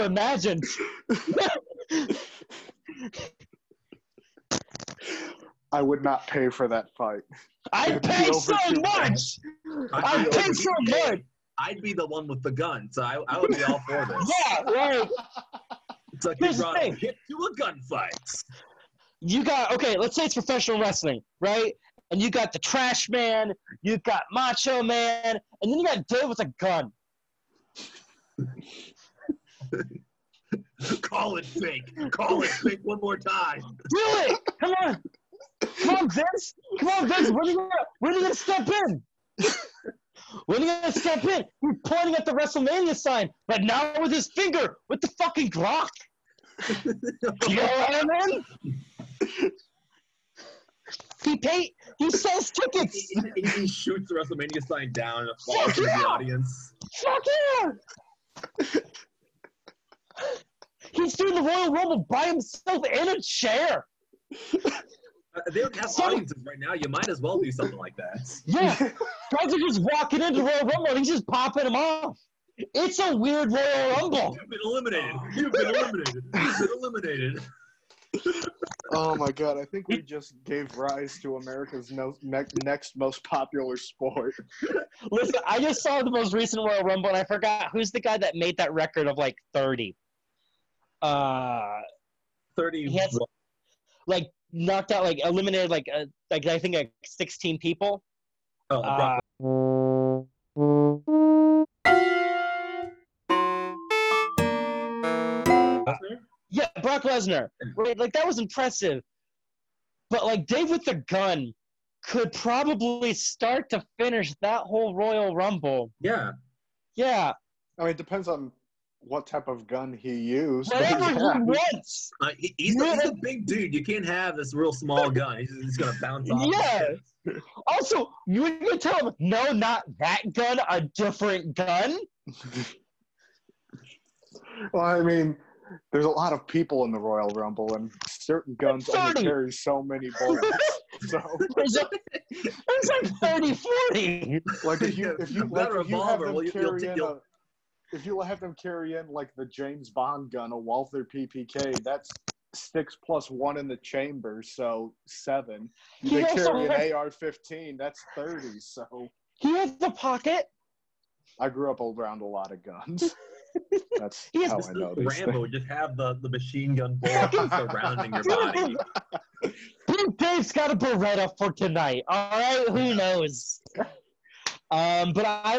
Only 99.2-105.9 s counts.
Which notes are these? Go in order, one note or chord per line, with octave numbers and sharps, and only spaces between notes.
C3
D3
D#4
F4 F#4 F5 B6
F#3 E4 C6
A4
D6
A#3 D4
E3
A2 C4 F4 F#5